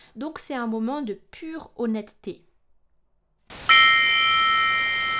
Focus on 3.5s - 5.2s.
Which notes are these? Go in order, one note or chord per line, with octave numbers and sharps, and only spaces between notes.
E6 A#6 C7 D7 G7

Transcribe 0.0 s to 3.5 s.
Donc, c'est un moment de pure honnêteté.